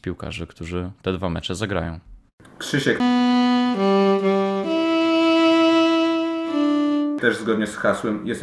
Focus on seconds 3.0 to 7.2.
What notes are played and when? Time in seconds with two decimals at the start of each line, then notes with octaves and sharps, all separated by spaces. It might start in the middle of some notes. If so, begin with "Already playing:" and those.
Already playing: B3
3.78 G3
4.23 G3
4.68 E4
6.48 D4